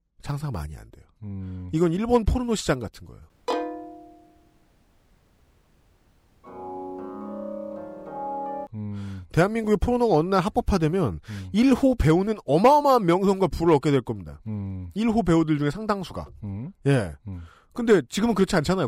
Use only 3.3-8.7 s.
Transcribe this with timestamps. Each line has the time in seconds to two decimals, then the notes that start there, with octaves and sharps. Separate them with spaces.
3.48 D#4 F4 B4
6.44 F#2 B2 E4 C#6
6.98 G#2
7.21 C#5 D5
7.72 G2 F3
8.06 D#3 C#4 D#5
8.46 D5